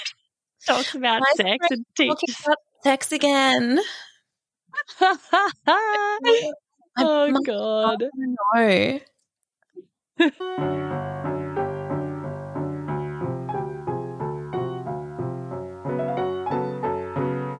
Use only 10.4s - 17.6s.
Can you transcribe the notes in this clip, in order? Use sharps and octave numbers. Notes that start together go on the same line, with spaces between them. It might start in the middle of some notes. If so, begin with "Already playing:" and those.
Already playing: F#4 F#5
F#2 D3
G1
F#2 D3
G1 G4 G5
F#2 D3
G1
F#2 D3
D2
C3 F3
G#5
D2 G4 G5
C3 F3 G#4 G#5
D2 A4 A5
C3 F3 F#4 F#5
D2 F5
C3 F3
F#2
C#3 F#3 B3
E5
F5
F#2 F#4 F#5
G#5
C#3 F#3 B3 A4 A5
F#2 A4 A5
C#3 F#3 B3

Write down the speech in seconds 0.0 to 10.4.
talks about My sex and teaches. about sex again. oh my god. No.